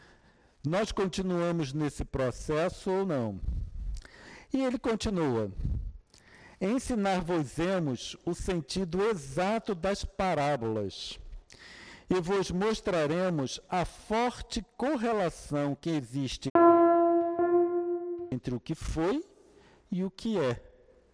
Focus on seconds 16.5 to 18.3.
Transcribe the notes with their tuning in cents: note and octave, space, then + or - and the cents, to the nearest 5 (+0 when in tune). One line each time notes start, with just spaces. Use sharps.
F4 -45
F4 +0